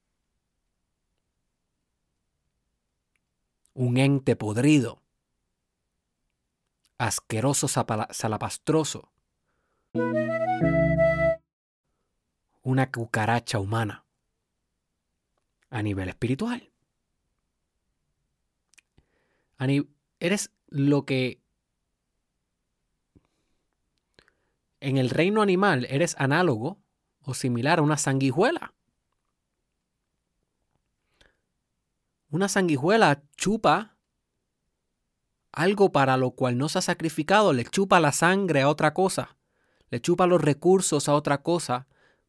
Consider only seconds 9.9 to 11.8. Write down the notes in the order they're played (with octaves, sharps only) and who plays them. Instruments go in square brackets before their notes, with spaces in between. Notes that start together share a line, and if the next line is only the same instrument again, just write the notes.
[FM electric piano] B2 A#3 E4 [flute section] B4
[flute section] D#5
E5
E5
F#5
[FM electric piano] C#2 C#3 E3 [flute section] E5
[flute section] E5